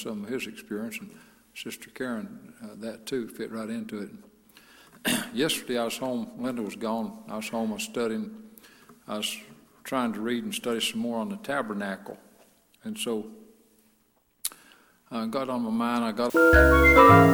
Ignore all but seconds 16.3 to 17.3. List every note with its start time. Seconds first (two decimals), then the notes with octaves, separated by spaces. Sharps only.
16.34 E4 B4 F6
16.53 C#2 D#5 F#6 G#6
16.71 C#6
16.84 C7
16.96 C#4 A#4 C5 B5 D6 E6 A#6
17.09 G#2 E3 F5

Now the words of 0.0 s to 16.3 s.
some of his experience, and Sister Karen, uh, that too fit right into it. Yesterday I was home. Linda was gone. I was home. I was studying. I was trying to read and study some more on the tabernacle, and so I got on my mind. I got